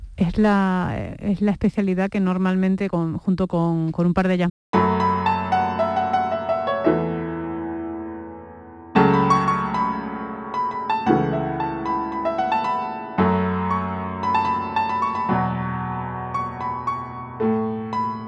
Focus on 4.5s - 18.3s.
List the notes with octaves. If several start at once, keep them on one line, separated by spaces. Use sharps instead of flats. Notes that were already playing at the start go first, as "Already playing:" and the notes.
F#2 F#3 A3 B5
B5
A5
F#5
E5
F#5
F#5
E5
E5
C#5
E2 E3 A3 E5
C#2 C#3 F#3 A3 A5
B5
C#6
C#6
B5
B5
B5
A5
C#2 C#3 E3 A3 F#5
E5
A5
B5
B5
E5
F#5
A5
B5
F#2 F#3 A3
C#6
B5
A5
B5
A5
B5
C#6
B5
E2 B2 F#3
C#6
B5
C#6
A2 A3
B5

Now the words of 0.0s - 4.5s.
Es la, es la especialidad que normalmente, con- junto con, con un par de ellas